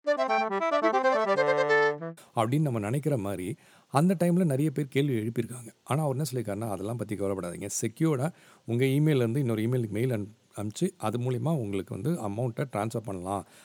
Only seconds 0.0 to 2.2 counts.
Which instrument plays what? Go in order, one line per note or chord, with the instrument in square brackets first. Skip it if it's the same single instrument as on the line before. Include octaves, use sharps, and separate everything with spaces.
[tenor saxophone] D4 [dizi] D5
[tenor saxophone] C4 [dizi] E5
[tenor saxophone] A3 [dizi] G5
[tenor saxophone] A3
G3
E4
[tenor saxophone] D4 [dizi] E5
[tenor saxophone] A3 [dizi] E4
[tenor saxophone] C4 [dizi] G4
[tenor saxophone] C4 [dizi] C5
[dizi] D5
[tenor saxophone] A3
[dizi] E5
[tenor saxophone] G3 [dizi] D5
[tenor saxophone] D3 [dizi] C5
[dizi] C5
C5
A4
[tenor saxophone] E3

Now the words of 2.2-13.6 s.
அப்படின்னு நம்ம நினைக்கிற மாதிரி அந்த டைமில் நிறைய பேர் கேள்வி எழுப்பியிருக்காங்க. ஆனால் அவர் என்ன சொல்லியிருக்காருன்னா அதெல்லாம் பற்றி கவலைப்படாதீங்க. செக்யூர்டாக உங்கள் இமெயிலேருந்து இன்னொரு இமெயிலுக்கு மெயில் அனு அனுப்பிச்சு அது மூலிமா உங்களுக்கு வந்து அமௌண்ட்டை ட்ரான்ஸ்ஃபர் பண்ணலாம்.